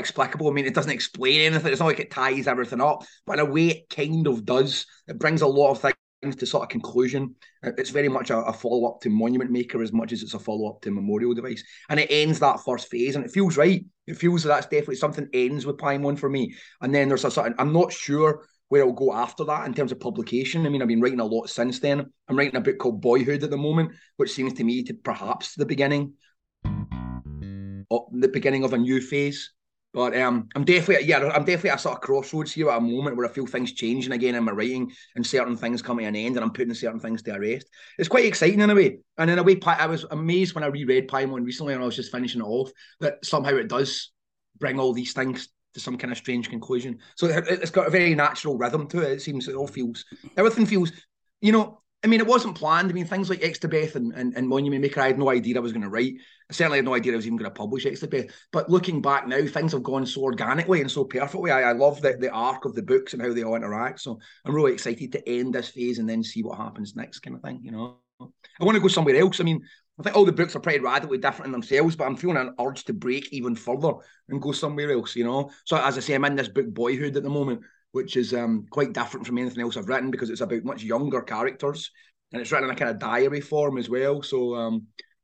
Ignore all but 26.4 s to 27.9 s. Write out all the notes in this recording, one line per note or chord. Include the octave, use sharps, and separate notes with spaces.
A#1 G#2 D#3 G3
B1
D2
G2